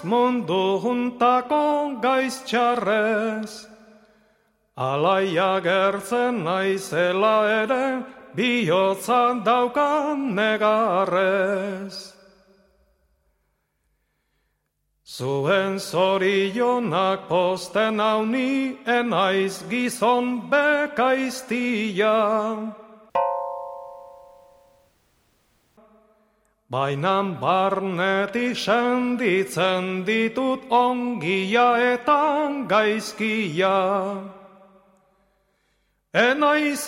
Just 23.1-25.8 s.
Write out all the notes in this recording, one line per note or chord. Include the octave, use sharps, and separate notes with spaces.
C5 C#5 F5 A5 A#5 C6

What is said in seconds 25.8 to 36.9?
Bainan barnetik senditzen ditut ongia eta gaizkia. Enaiz